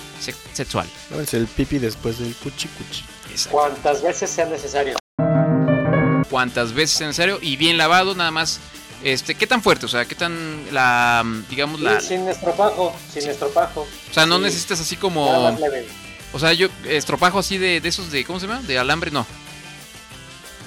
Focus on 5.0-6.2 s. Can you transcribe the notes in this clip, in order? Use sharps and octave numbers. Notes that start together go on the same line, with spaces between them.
D#3 E5
D#3
C3
C3 D5
D#3
C#5
C3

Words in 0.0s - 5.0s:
sex- sexual. Lávense el pipi después del cuchi cuchi. Exacto. Cuantas veces sea necesario.